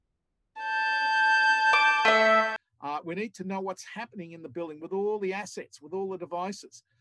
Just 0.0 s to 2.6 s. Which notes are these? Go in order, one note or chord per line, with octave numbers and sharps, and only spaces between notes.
A5 G6
D6
A3 E5